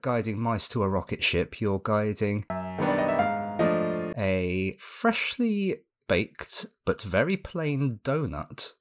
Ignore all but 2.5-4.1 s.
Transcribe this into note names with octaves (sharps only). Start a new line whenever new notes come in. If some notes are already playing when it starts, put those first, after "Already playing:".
Already playing: F#2 E5
D#3 G3 B3 D4
D5
D#5
E5
G#2 F5
F3 A3 D4 D#5